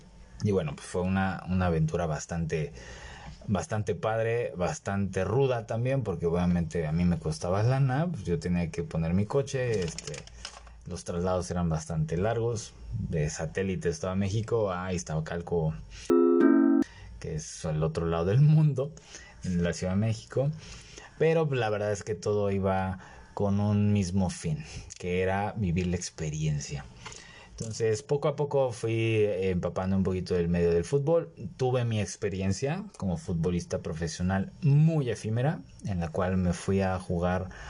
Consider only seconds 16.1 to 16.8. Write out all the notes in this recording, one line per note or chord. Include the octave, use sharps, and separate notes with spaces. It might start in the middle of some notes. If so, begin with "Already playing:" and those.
Already playing: C4 F4 G#4 E6
A#3 C#4 E4